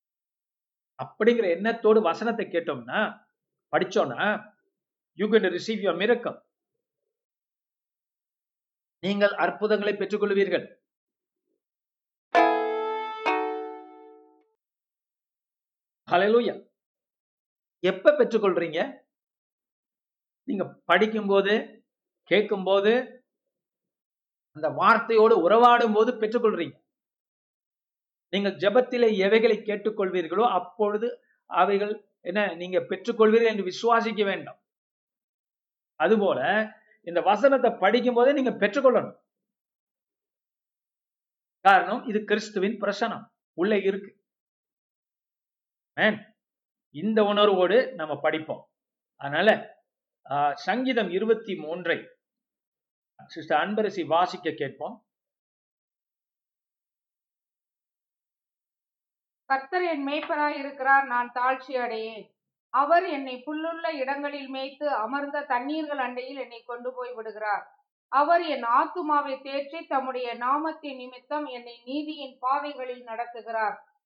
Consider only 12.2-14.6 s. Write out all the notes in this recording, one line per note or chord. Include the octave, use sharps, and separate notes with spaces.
B3 E4 G#4 A4 F5
D#4 F#4